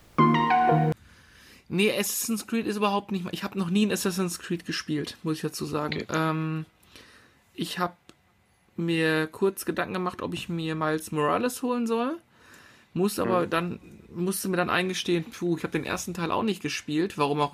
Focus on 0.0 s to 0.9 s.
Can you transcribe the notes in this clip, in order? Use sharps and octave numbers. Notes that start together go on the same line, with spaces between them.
D#3 A#3 F4 C6
A#5
F#5
D#3 A#3 F4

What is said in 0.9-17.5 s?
Nee, Assassin's Creed ist überhaupt nicht. Ich habe noch nie ein Assassin's Creed gespielt, muss ich dazu sagen. Okay. Ähm, ich habe mir kurz Gedanken gemacht, ob ich mir Miles Morales holen soll. Muss aber dann musste mir dann eingestehen, puh, ich habe den ersten Teil auch nicht gespielt, warum auch